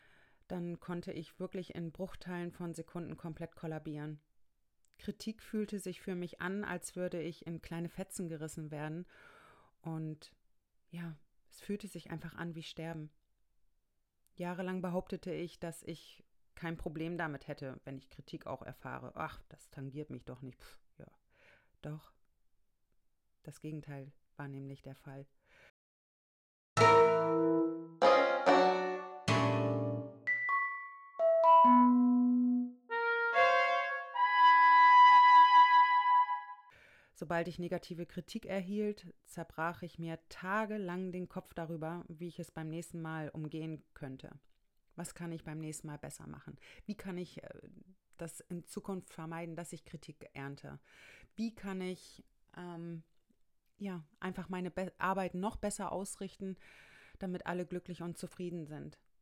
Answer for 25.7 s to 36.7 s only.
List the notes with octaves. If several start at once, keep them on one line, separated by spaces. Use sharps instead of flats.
E3 A#4
C4 C#4 F4 D#5
F#3 D4 F#4
A#2 G3 A3 C#4 D4
B6
C#6
E5
B5
B3
A#4
C5 C#5 F5
G#5 B5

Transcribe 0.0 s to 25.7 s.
dann konnte ich wirklich in Bruchteilen von Sekunden komplett kollabieren. Kritik fühlte sich für mich an, als würde ich in kleine Fetzen gerissen werden. Und ja, es fühlte sich einfach an wie Sterben. Jahrelang behauptete ich, dass ich kein Problem damit hätte, wenn ich Kritik auch erfahre. Ach, das tangiert mich doch nicht. Pff, ja, doch. Das Gegenteil war nämlich der Fall.